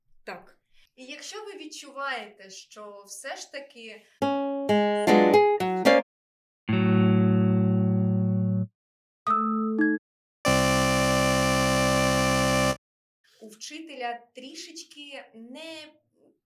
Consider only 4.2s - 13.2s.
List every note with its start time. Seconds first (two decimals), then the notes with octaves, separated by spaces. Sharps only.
4.22 C#4
4.69 G#3
5.07 F#3 G#3 B3 D4 F4
5.34 G#4
5.60 F#3
5.85 A#3 C#4 C5 D5 F5
6.69 A2 F#3
9.27 A3 D#6 E6
9.79 D#4 G#6
10.45 C2 C4 D5